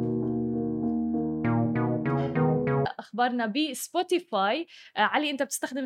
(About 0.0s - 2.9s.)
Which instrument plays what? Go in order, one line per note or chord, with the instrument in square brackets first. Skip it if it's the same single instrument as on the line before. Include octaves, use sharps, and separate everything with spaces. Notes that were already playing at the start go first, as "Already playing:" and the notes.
Already playing: [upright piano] D#2 D#3 A#3 [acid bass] B2
[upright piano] D#2
D#3 A#3
D#2
D#3 A#3
[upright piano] D#2 [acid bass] A#2
[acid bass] B2 [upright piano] D#3 A#3
[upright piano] E2 [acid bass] C#3
[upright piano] B2 G#3 B3 [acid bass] D#3
[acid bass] C#3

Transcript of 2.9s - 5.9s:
أخبارنا بسبوتيفاي. علي أنت بتستخدم